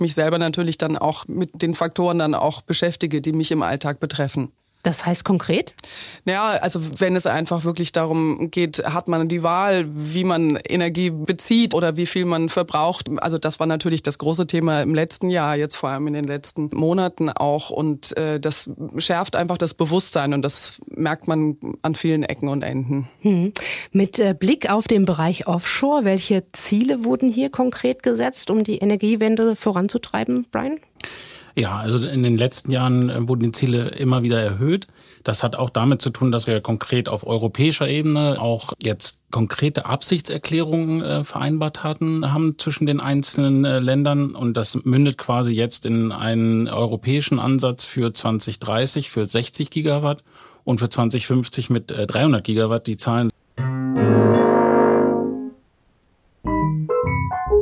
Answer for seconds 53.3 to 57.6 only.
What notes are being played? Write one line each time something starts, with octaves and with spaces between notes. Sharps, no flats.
C3
G#1 A2 G3 G#3 A#3
G#3 C4
A1 G3 D#4 B5
D#3
A4 B4 C6 E6
E2 G2 C3 B5 C#7
F#5 A5 C6
B1 G#4